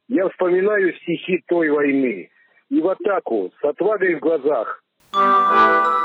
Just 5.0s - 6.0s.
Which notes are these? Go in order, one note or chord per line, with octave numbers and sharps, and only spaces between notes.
G3 B3 G4 D6
A3 E4 G4 B4
E6